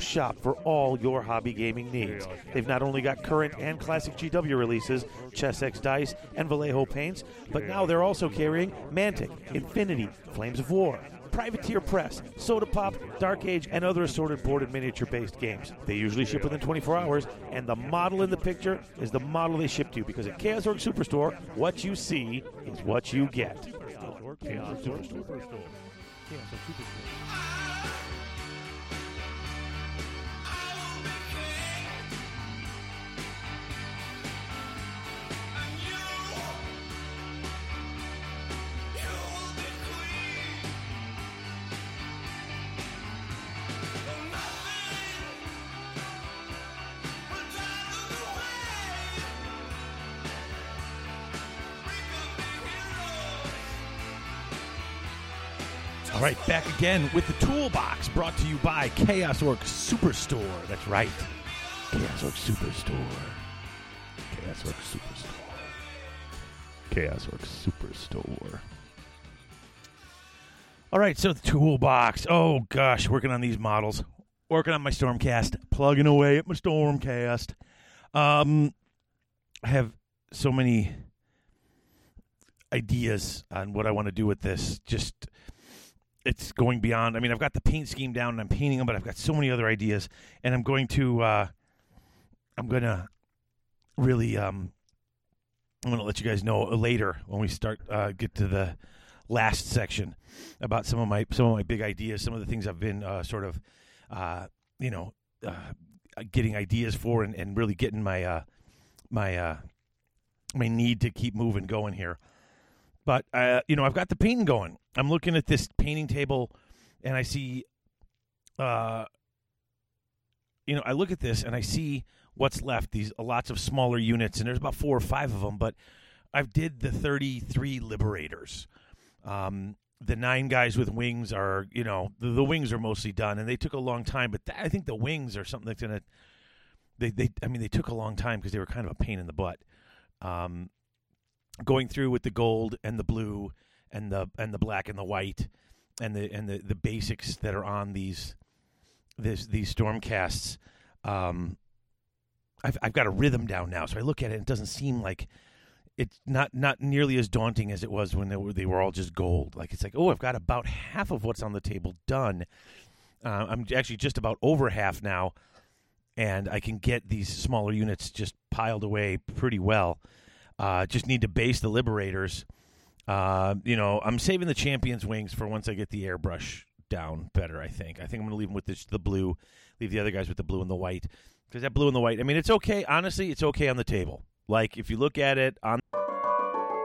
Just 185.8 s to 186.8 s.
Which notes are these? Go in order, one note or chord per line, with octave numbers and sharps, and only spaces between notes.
B4 D5
C#5 F5
B4 D5
B4 D5
A4 C#5
G#4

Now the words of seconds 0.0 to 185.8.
shop for all your hobby gaming needs. They've not only got current and classic GW releases, Chessex Dice, and Vallejo paints, but now they're also carrying Mantic, Infinity, Flames of War, Privateer Press, Soda Pop, Dark Age, and other assorted board and miniature based games. They usually ship within 24 hours, and the model in the picture is the model they ship to you because at Chaos Orc Superstore, what you see is what you get. Chaos Orc Superstore. Chaos Orc Superstore. Right, back again with the toolbox brought to you by Chaos Orc Superstore. That's right. Chaos Orc Superstore. Chaos Orc Superstore. Chaos Orc Superstore. All right, so the toolbox. Oh gosh, working on these models. Working on my Stormcast. Plugging away at my Stormcast. Um I have so many ideas on what I want to do with this. Just it's going beyond. I mean, I've got the paint scheme down and I'm painting them, but I've got so many other ideas, and I'm going to, uh, I'm going to really, um, I'm going to let you guys know later when we start uh, get to the last section about some of my some of my big ideas, some of the things I've been uh, sort of, uh, you know, uh, getting ideas for, and, and really getting my uh, my uh, my need to keep moving going here. But uh, you know, I've got the painting going. I'm looking at this painting table, and I see, uh, you know, I look at this and I see what's left. These lots of smaller units, and there's about four or five of them. But I've did the 33 liberators. Um, the nine guys with wings are, you know, the, the wings are mostly done, and they took a long time. But I think the wings are something that's gonna. They, they, I mean, they took a long time because they were kind of a pain in the butt. Um, going through with the gold and the blue and the and the black and the white and the and the, the basics that are on these this these stormcasts um I've I've got a rhythm down now so I look at it and it doesn't seem like it's not not nearly as daunting as it was when they were they were all just gold. Like it's like oh I've got about half of what's on the table done. Uh, I'm actually just about over half now and I can get these smaller units just piled away pretty well uh, just need to base the liberators. Uh, you know, I'm saving the champions wings for once I get the airbrush down better. I think. I think I'm going to leave them with this, the blue. Leave the other guys with the blue and the white because that blue and the white. I mean, it's okay. Honestly, it's okay on the table. Like if you look at it on